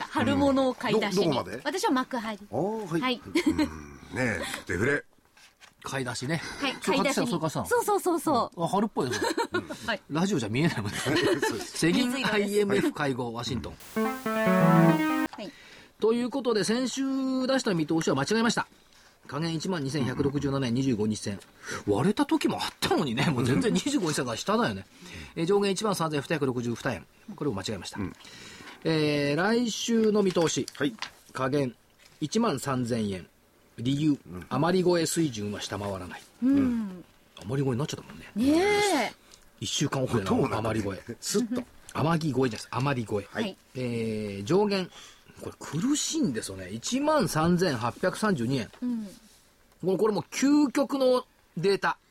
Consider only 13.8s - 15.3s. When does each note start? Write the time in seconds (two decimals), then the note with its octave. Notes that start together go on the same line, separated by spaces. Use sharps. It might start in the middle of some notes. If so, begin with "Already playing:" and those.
13.96 A3
14.05 C4
14.26 A3
14.36 A3
14.46 F#3
14.61 E3
14.75 E3
14.89 D#4
14.99 D#4
15.10 C4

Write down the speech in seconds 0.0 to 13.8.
春物を買い出しに、どどこまで？私は幕張。おーはい、はい、ねえ、デフレ。買い出しね。はい、買い出しに。そうそうそうそう、あ、春っぽいですよ。はい。ラジオじゃ見えないもんね。世銀 IMF 会合、ワシントン。